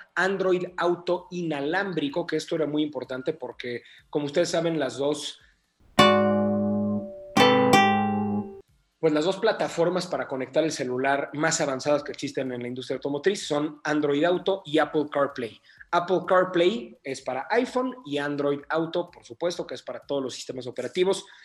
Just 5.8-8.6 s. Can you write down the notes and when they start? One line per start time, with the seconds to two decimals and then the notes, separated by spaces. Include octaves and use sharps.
5.99 G#2 F#4 D5
7.37 G#2 C3 G4 A4 B4
7.73 G#2 G4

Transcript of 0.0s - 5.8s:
Android Auto inalámbrico, que esto era muy importante porque, como ustedes saben, las dos